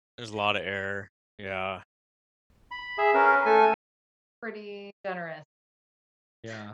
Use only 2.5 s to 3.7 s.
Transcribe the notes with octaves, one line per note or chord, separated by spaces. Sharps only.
B5
G#4 E5
C#4 A#4 B4
A3 A4 G#5